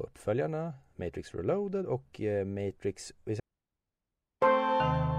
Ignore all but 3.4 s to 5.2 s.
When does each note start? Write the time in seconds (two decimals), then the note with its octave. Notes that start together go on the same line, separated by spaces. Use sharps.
4.42 A3 C4 C5 A5
4.80 D#2 C3 D#3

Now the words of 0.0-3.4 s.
uppföljarna Matrix Reloaded och eh, Matrix, visst